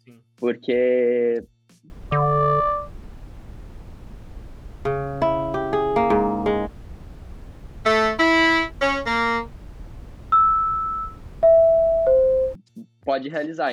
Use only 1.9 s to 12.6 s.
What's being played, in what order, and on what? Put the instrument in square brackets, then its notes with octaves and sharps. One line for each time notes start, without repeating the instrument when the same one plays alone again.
[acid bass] D3 [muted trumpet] D5
[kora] C#3
E4
G4
G#4
A#3
G#2
G#3
[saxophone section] A3
E4
C#4
A#3
[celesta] E6
E5
C5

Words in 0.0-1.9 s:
Sim. Porque